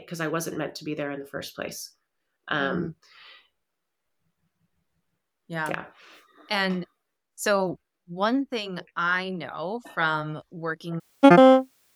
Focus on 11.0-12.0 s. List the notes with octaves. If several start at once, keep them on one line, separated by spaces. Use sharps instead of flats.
C#4
F3
C4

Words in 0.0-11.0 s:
because i wasn't meant to be there in the first place um, mm. yeah. yeah and so one thing I know from working